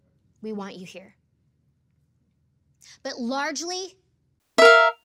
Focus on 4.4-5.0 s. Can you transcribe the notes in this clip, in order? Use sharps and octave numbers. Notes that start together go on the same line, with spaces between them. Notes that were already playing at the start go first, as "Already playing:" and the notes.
A#4 E5 F5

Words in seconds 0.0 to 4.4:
We want you here. But largely,